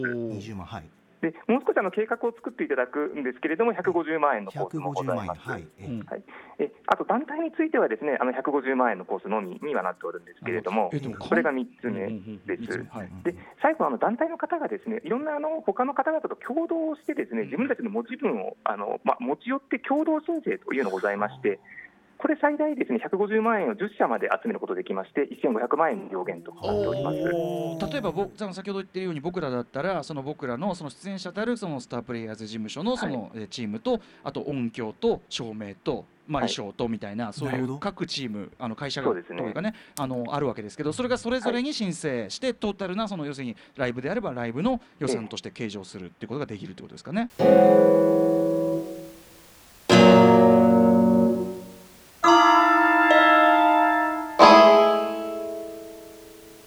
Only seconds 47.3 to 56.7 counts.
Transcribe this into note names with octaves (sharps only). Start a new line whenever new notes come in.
E3 F#3 G#3 B3 C4
F#2 A#2 D3 F#3
D#4 E4 F5 A5 A#5 D6 D#6
D#5
G#3 A3 E4 G#4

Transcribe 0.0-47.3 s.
20万。はい でもう少しあの計画を作っていただくんですけれども、150万円のコースもご150万円ざい。ます。はい、えうん。はい、えあと団体についてはですねあの150万円のコースのみにはなっておるんですけれども、これが3つ目 です。で最後あの、団体の方がですねいろんなあの他の方々と共同をして、ですねうん。自分たちの持ち分をあの、まあ、持ち寄って共同申請というのがございまして、これ、最大ですね150万円を10社まで集めることができまして、1500万円の上限となっております。例えば僕先ほど言ってるように僕らだったらその僕らのその出演者であるそのスタープレイヤーズ事務所のその、えーチームとあと音響と照明とまあ、はい衣装とみたいな、そうないるほど。う各チームあの会社がそうですね。というかねあのあるわけですけどそれがそれぞれに申請して、トータルなその要するにライブであればライブの予算として計上するっていうことができるってことですかね？